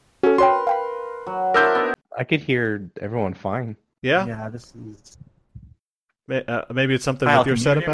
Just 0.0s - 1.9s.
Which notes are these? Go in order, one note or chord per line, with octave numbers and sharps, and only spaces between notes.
C#4 F#4 A4
F#4 A#4 B4 C#5 G5 C6
F5 G5 B5
F#3
D4 E4 A#4 C5 E6 G6
B3 D#4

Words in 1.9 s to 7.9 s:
I could hear everyone fine. Yeah, Yeah, this is. May- uh, maybe it's something Kyle, with your can you setup, me?